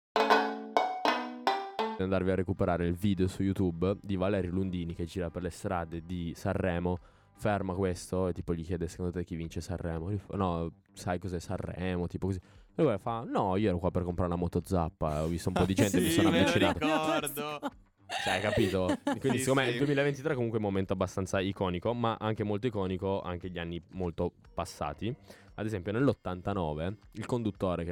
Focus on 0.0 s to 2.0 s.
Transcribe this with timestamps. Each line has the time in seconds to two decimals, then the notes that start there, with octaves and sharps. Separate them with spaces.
0.16 A3 C#4
0.30 A3 C#4 F#4
0.77 F#5
1.05 B3 D#4
1.47 G4
1.79 A3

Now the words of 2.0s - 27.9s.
andarvi a recuperare il video su YouTube di Valerio Lundini che gira per le strade di Sanremo. Ferma questo e tipo gli chiede secondo te chi vince Sanremo? Fa, no, sai cos'è Sanremo? Tipo così. E lui fa, no, io ero qua per comprare una moto zappa, ho visto un po' di gente e mi Sì, sono me lo avvicinato. ricordo. Cioè, hai capito? Quindi, Sì, secondo me sì. il 2023 è comunque un momento abbastanza iconico, ma anche molto iconico anche gli anni molto passati. Ad esempio, nell'89 il conduttore, che